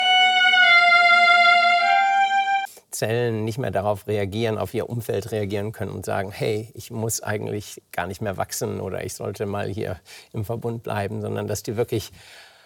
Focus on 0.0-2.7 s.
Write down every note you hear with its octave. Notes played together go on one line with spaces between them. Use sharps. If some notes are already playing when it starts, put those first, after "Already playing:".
Already playing: F#5
F5
G5